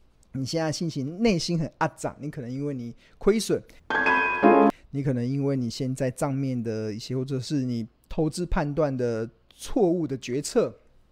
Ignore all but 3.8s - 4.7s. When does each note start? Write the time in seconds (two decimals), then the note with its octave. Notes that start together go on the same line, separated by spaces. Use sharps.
3.90 G6 G#6
4.06 B5 G#6 D#7
4.42 G#3 C#4 F4 A4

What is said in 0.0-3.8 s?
你现在心情内心很阿杂，你可能因为你亏损，